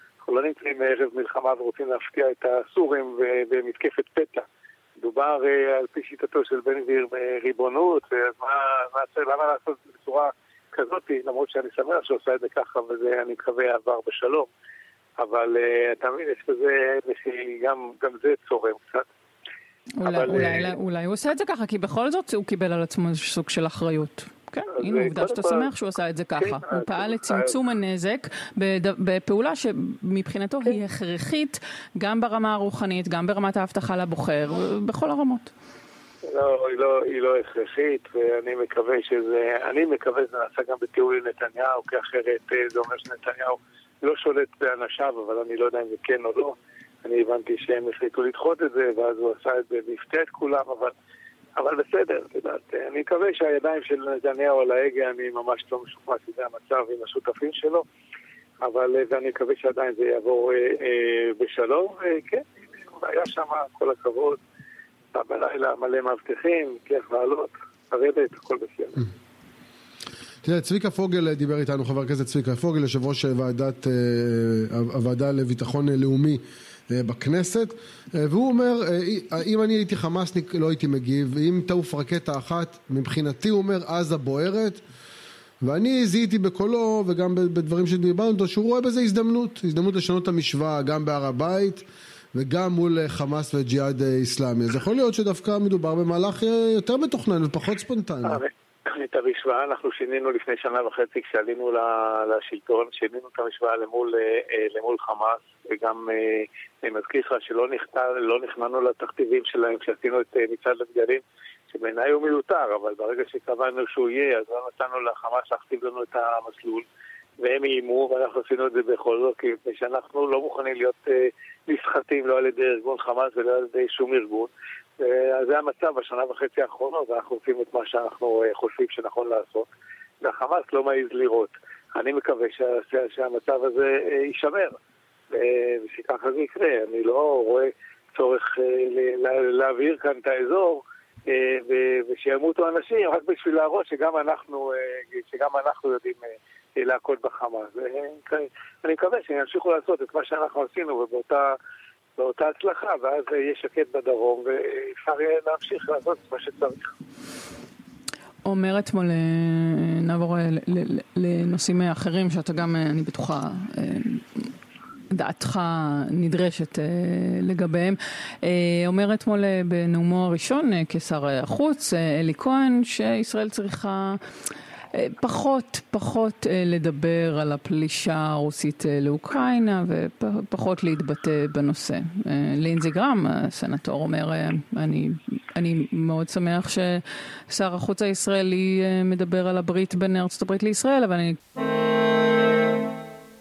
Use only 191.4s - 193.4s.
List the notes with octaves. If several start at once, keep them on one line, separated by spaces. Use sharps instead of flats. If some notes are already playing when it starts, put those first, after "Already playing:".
D#3 A3 C4